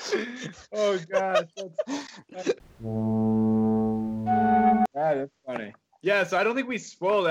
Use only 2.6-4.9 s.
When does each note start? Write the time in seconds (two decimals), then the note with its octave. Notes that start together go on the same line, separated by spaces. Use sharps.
2.81 A2
4.26 G#3 A3 F#5